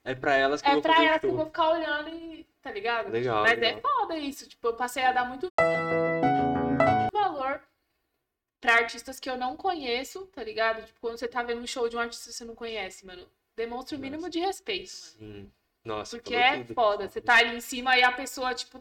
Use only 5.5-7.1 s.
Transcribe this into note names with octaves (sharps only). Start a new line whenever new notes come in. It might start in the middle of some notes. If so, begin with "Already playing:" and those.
E3 E5
E3
E3
E3
C#3 F#5
E2
E2
C#3
E5
A2 F#5